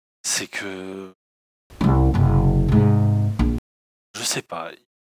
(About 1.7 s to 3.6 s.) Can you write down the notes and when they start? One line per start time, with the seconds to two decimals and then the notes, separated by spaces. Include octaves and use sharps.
1.81 C2 C#4
2.14 F#1 C3
2.68 G#2 C3
3.39 A#1